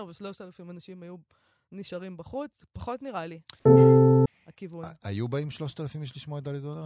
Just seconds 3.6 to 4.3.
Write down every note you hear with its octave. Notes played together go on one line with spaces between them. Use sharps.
C3 A4